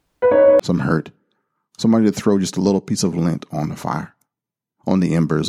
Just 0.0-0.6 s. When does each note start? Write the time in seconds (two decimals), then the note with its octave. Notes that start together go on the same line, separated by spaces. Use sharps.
0.22 B4
0.31 D#4 C#5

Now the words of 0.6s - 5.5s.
some hurt, somebody to throw just a little piece of lint on the fire, on the embers,